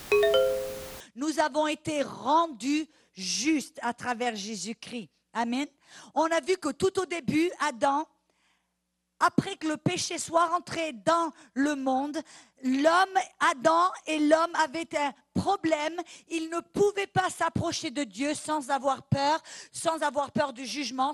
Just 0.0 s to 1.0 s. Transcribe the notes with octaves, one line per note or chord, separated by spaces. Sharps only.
G#4
E5
C5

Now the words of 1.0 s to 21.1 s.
nous avons été rendus justes à travers Jésus-Christ. Amen. On a vu que tout au début, Adam après que le péché soit rentré dans le monde, l'homme, Adam et l'homme avaient un problème. Ils ne pouvaient pas s'approcher de Dieu sans avoir peur, sans avoir peur du jugement,